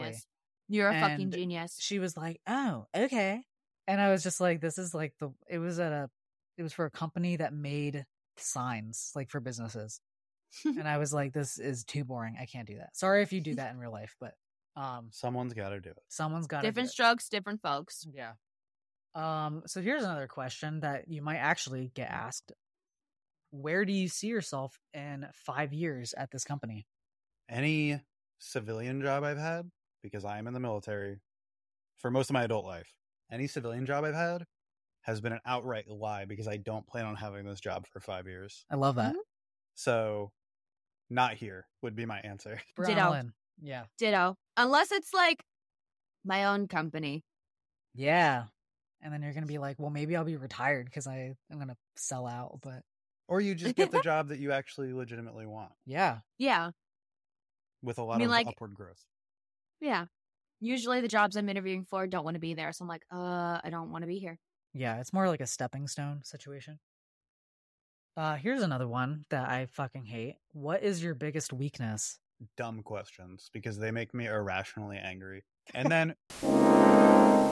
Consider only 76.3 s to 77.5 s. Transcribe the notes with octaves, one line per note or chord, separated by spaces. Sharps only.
C#2 A3 A#3 C4 D#4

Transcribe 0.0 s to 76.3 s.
genius. You're a fucking genius. She was like, "Oh, okay." And I was just like, "This is like the it was at a it was for a company that made signs like for businesses." and I was like, "This is too boring. I can't do that." Sorry if you do that in real life, but um Someone's got to do it. someone's got to different strokes, different folks. Yeah. Um, so here's another question that you might actually get asked. Where do you see yourself in five years at this company? Any civilian job I've had, because I am in the military for most of my adult life, any civilian job I've had has been an outright lie because I don't plan on having this job for five years. I love that. Mhm. So, not here would be my answer. Ditto. Yeah. Ditto. Unless it's like my own company. Yeah. And then you're gonna be like, well, maybe I'll be retired because I I'm gonna sell out. But Or you just get the job that you actually legitimately want yeah, Yeah. with a lot mean, of like- upward growth. Yeah. Usually the jobs I'm interviewing for don't want to be there. So I'm like, uh, I don't want to be here. yeah, it's more like a stepping stone situation. Uh, here's another one that I fucking hate. What is your biggest weakness? Dumb questions because they make me irrationally angry. And then